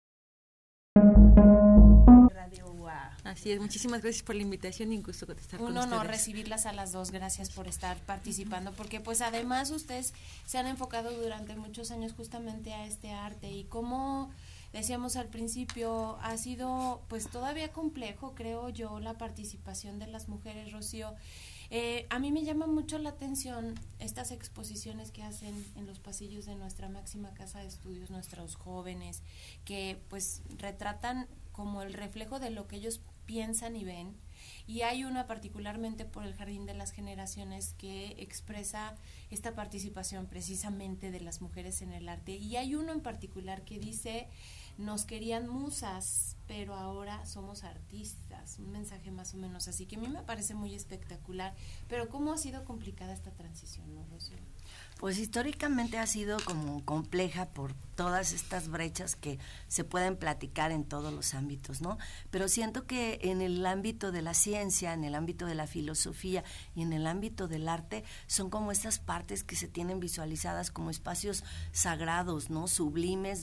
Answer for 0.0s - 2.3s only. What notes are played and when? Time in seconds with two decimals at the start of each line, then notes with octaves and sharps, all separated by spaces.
0.96 G#3
1.15 A1
1.37 G#3
1.77 A1
2.08 B3